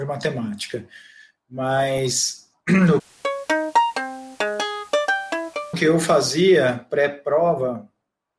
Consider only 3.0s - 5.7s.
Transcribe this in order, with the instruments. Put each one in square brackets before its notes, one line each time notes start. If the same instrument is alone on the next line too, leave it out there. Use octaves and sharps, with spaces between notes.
[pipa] C#5
D#4
A#5
C4
G#3
G#4
D5
G5
E4
D5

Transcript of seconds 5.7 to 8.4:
que eu fazia pré-prova,